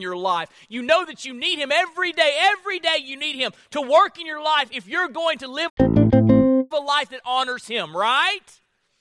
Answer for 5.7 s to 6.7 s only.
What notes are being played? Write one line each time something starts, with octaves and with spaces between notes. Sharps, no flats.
A1 C4
A2 D4
A2 C4
A1 C4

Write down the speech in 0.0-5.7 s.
your life. You know that you need Him every day. Every day you need Him to work in your life if you're going to live